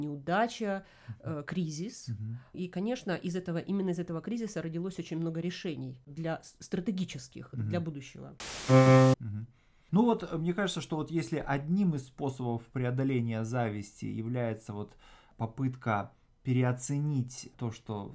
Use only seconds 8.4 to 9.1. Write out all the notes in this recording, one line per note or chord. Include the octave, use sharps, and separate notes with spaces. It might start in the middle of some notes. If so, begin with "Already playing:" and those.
C3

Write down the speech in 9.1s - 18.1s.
Угу. Ну вот, мне кажется, что вот если одним из способов преодоления зависти является вот попытка переоценить то, что